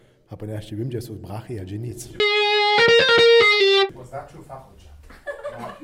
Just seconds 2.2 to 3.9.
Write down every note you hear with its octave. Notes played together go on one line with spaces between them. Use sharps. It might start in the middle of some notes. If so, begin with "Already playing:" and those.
Already playing: G#4
A#4
A#4
C5
A#4
A#4
G#4
G4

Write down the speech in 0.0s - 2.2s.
A pa ještě vím, že jsou brachy a že nic.